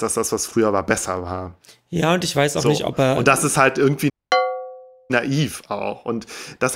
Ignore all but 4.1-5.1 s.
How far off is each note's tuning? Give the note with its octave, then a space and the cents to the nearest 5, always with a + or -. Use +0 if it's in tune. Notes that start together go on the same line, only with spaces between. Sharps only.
C5 -25 F#5 +0 C#6 +45